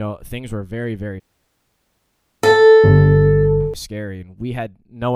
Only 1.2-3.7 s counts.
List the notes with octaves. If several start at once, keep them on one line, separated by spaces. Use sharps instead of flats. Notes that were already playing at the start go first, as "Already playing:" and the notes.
A4
G1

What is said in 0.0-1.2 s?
know, things were very, very